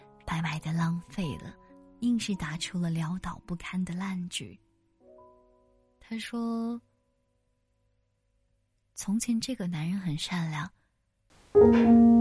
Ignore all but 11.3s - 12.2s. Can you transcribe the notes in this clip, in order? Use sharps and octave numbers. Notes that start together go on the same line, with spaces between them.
G#4
A#3 A#4
A#3